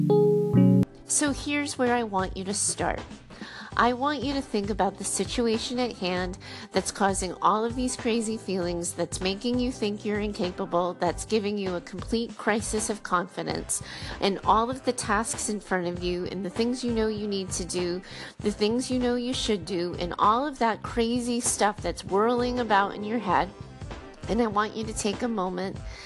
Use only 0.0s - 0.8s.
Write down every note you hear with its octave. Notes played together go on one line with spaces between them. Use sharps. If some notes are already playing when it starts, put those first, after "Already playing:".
Already playing: D3 F3 A3 D4
G#4
B2 F#3 C#4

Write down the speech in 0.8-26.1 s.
So here's where I want you to start. I want you to think about the situation at hand that's causing all of these crazy feelings, that's making you think you're incapable, that's giving you a complete crisis of confidence, and all of the tasks in front of you, and the things you know you need to do, the things you know you should do, and all of that crazy stuff that's whirling about in your head. And I want you to take a moment